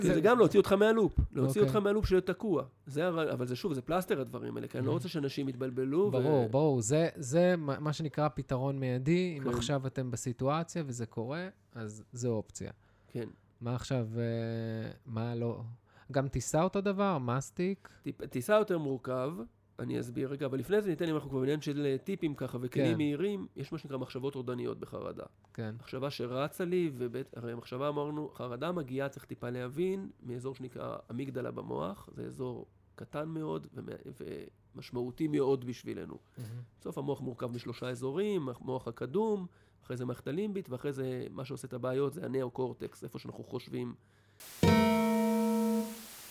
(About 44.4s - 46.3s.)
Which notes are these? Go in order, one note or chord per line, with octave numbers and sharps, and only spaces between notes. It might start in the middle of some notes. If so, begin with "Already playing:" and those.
A3 A#4